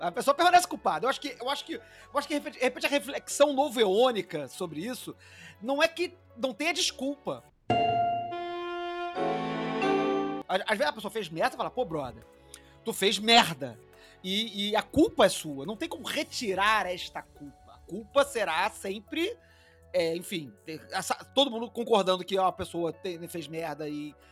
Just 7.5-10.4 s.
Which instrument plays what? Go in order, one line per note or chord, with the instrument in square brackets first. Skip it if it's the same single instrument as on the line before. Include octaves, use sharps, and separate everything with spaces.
[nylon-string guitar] F5
[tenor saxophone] F4
[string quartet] E3 A3 C4 [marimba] E4 G#4 C#5 [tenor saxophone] F#4
[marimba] D4 C5 [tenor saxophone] G4